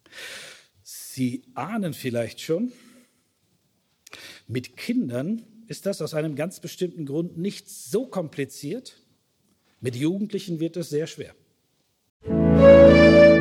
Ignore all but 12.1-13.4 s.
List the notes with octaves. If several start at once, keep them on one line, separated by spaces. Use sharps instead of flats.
E2 C#3 E3 A3
C#5
D5